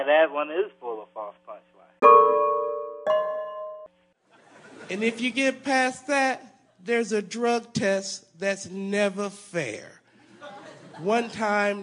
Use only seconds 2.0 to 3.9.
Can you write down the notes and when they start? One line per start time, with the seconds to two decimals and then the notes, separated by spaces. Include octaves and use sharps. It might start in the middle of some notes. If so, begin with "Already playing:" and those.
2.02 E4 A4 A#4 D5 B5 C#6
3.07 D#5 C6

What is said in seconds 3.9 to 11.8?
And if you get past that, there's a drug test that's never fair. One time